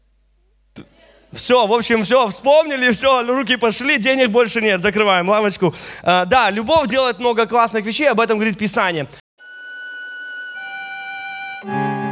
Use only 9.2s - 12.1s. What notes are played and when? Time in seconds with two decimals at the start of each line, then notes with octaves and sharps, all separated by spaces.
9.45 F#6
10.59 G5
11.65 C#3 G#3 G4 G#5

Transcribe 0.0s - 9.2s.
Все, в общем, все, вспомнили, все, руки пошли, денег больше нет, закрываем лавочку. А, да, любовь делает много классных вещей, об этом говорит Писание.